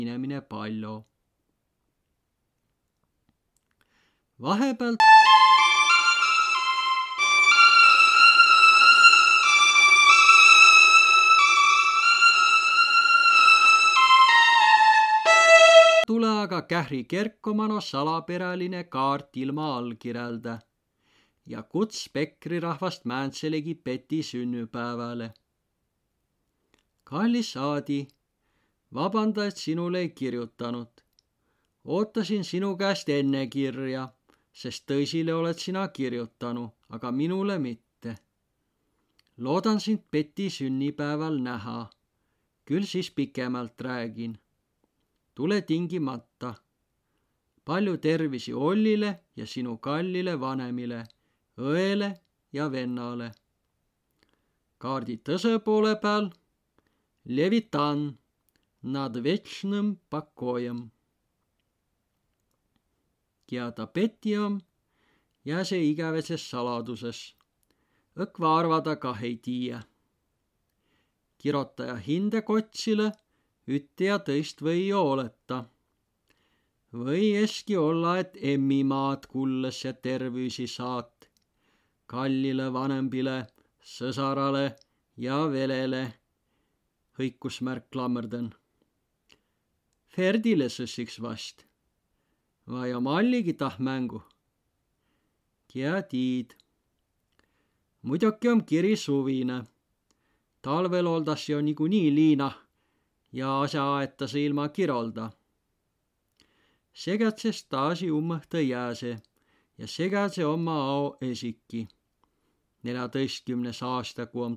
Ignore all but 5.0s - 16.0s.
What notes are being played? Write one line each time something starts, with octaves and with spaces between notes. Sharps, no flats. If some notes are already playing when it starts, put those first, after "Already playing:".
Already playing: A5
C6
D6
F6
E6
C6
D6
F6
E6
F6
E6
F6
E6
D6
D6
E6
E6
D6
E6
F6
E6
F6
E6
E6
C6
A#5
A5
E5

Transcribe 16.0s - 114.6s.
tule aga Kähri Kerkomano salaperäline kaart ilma allkirjälda ja kuts Pekri rahvast Mäntselegi Peti sünnipäevale. kallis Aadi, vabanda, et sinule ei kirjutanud ootasin sinu käest enne kirja, sest tõsile oled sina kirjutanud, aga minule mitte. loodan sind Peti sünnipäeval näha. küll siis pikemalt räägin. tule tingimata. palju tervisi Ollile ja sinu kallile vanemile, õele ja vennale. kaardi tõse poole peal. Levitan nad večnõm pakojem Kiada petiam ja see igavestes saladuses. õkva arvada kah ei tiia. kirotaja hindekotsile ütte ja tõist või oleta. või eski olla, et emmimaad kulles ja tervüsi saat, kallile vanembile, sõsarale ja velele, hõikusmärk klammerden. Ferdile sõssiks vast, vai oma alligi tah mängu. Kia tiid, muidugi on kiri suvine. talvel oldas jo niikuinii liina ja asja aetas ilma kirolda. segatses taasi ummõhta jääse ja segatse oma ao esiki. neljateistkümnes aasta, kui on